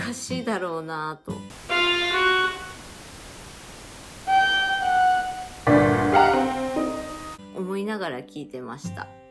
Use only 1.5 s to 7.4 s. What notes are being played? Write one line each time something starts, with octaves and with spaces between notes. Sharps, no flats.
F4 F5
F#4
G5
F#5
G1 D2 A#2 D5 B6
G4 F5 F#5 A#5
C4
D#4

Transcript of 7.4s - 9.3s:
思いながら聞いてました。